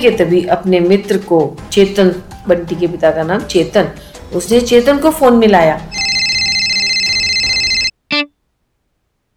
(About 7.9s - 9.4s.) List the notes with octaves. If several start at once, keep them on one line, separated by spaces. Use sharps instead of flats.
D4